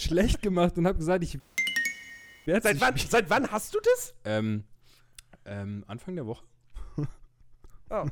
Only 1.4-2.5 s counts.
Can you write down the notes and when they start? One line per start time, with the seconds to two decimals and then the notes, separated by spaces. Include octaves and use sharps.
1.58 C7
1.67 F#7
1.76 A#6
1.85 C#7